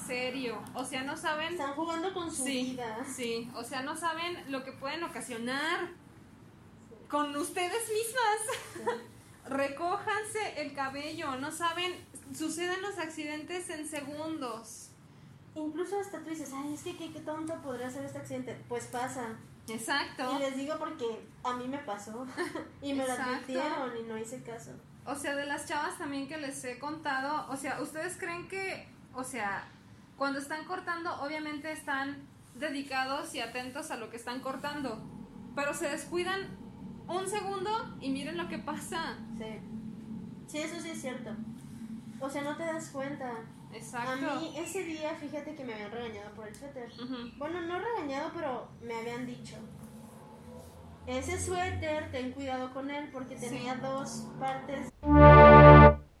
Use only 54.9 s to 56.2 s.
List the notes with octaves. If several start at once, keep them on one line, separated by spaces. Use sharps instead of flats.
D2 D4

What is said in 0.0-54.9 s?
serio. O sea, no saben... Están jugando con su Sí, vida. sí, o sea, no saben lo que pueden ocasionar con ustedes mismas. Recójanse el cabello, no saben, suceden los accidentes en segundos. Incluso hasta tú dices, ay, es que qué, qué tonto podría ser este accidente. Pues pasa. Exacto. Y les digo porque a mí me pasó. y me lo Exacto. advirtieron y no hice caso. O sea, de las chavas también que les he contado, o sea, ustedes creen que, o sea, cuando están cortando, obviamente están dedicados y atentos a lo que están cortando, pero se descuidan un segundo y miren lo que pasa. Sí. Sí, eso sí es cierto. O sea, no te das cuenta. Exacto. A mí ese día, fíjate que me habían regañado por el suéter. Bueno, no regañado, pero me habían dicho. Ese suéter, ten cuidado con él porque Sí. tenía dos partes